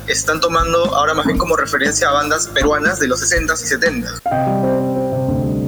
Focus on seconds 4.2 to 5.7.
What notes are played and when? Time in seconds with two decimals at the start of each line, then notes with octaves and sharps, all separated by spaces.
4.26 F5
4.31 C3 D#5 G5
4.47 G3
4.63 C4
4.80 C4
4.96 C4
5.12 C3
5.28 D2
5.44 G3